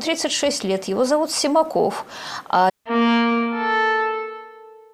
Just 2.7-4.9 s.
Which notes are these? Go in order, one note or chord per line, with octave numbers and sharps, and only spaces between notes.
A#3
A4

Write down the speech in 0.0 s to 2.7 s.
36 лет, его зовут Симаков, а